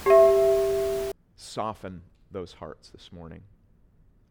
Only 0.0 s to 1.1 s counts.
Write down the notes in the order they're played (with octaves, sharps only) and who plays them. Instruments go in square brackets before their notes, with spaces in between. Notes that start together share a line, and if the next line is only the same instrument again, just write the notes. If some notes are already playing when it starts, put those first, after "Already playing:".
[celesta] G4 E5